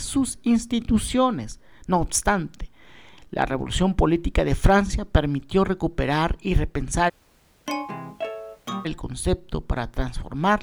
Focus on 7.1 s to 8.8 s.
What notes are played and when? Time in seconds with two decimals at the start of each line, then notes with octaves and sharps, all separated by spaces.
7.68 D4 C#5 G#5 C6
7.89 C3 E3 G#3
8.20 A4 C#5 E5
8.67 A#2 F#3 G3 A#4 C#6 D#6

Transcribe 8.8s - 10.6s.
el concepto para transformar